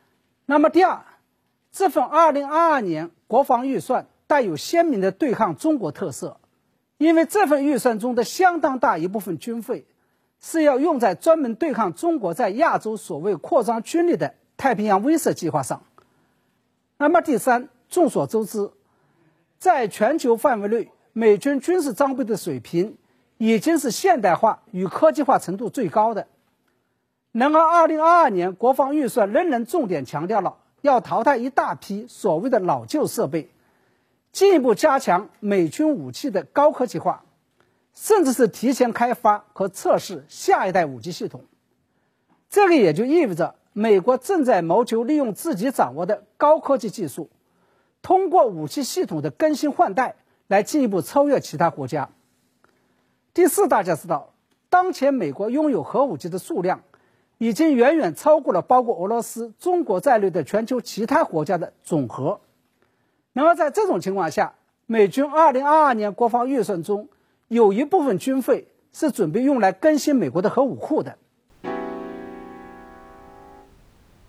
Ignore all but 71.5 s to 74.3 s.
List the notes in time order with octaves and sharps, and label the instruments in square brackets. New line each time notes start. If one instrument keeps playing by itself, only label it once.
[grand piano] F#3 B3 C#4 E4 F#4 G4